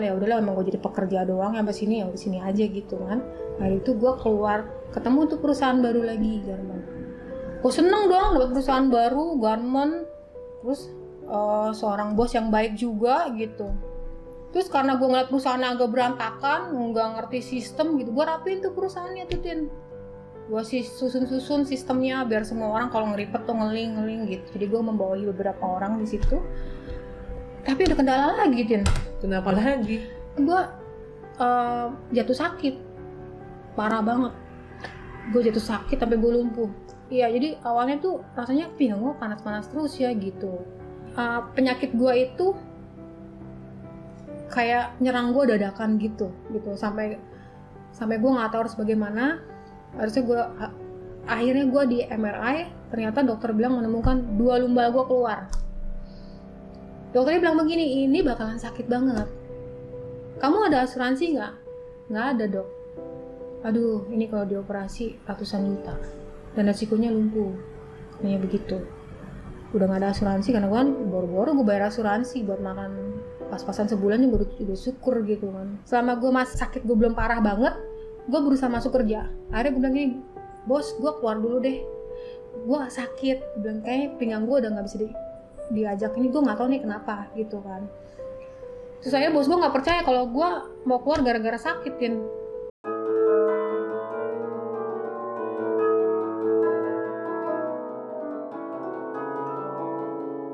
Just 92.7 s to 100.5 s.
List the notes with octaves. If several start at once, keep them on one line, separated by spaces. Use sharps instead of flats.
A2 G#4
A2
A4
G#3
F3 B4
A2
A2
A#2 A#4
A#2
G#4
A3
F#3 G4
F#4
A#2
F4
A#2
F#4
A2 B4
A2 A#4
A3 G#4
F#3
A2
A2
B2 E4
B2
A3
F#3 E4
B2 D#4 E4
B2
C3
C3
D4
A3
E3 C#4
C3
F#4
C3
C#3 G#4
C#3
A4
G3
E3
C#3
C#3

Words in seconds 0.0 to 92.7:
ya udahlah emang gue jadi pekerja doang sampai sini ya sini aja gitu kan. Nah itu gue keluar ketemu tuh perusahaan baru lagi garment gue seneng dong dapat perusahaan baru garment terus eh, seorang bos yang baik juga gitu. Terus karena gue ngeliat perusahaannya agak berantakan nggak ngerti sistem gitu gue rapiin tuh perusahaannya tuh tin gue sih susun-susun sistemnya biar semua orang kalau ngeripet tuh ngeling-ngeling gitu. Jadi gue membawahi beberapa orang di situ. Tapi ada kendala lagi tin kenapa lagi? Gue eh, jatuh sakit. Parah banget. Gue jatuh sakit sampai gue lumpuh. Iya jadi awalnya tuh rasanya pinggang gue panas-panas terus ya gitu. Eh, penyakit gue itu kayak nyerang gue dadakan gitu gitu. Sampai sampai gue nggak tahu harus bagaimana harusnya gue akhirnya gue di MRI ternyata dokter bilang menemukan dua lumbal gue keluar. Dokternya bilang begini ini bakalan sakit banget. Kamu ada asuransi nggak? Nggak ada dok. Aduh ini kalau dioperasi ratusan juta dan resikonya lumpuh. Katanya begitu. Udah nggak ada asuransi karena kan baru-baru gue bayar asuransi buat makan pas-pasan sebulan juga udah syukur gitu kan. Selama gue masih sakit gue belum parah banget gue berusaha masuk kerja. Akhirnya gue bilang gini bos gue keluar dulu deh. Gue sakit. Bilang kayaknya pinggang gue udah nggak bisa di- diajak. Ini gue nggak tahu nih kenapa gitu kan. Terus akhirnya bos gue nggak percaya kalau gue mau keluar gara-gara sakitin